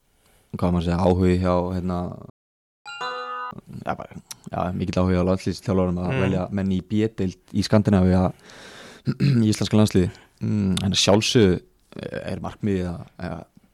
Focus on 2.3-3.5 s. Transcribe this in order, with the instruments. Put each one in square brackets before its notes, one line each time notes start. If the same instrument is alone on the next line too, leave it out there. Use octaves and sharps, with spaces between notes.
[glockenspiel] G#5 F6 F7
[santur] B3 [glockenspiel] D6 D#6 F6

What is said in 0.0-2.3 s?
hvað maður að segja, áhugi hjá hérna,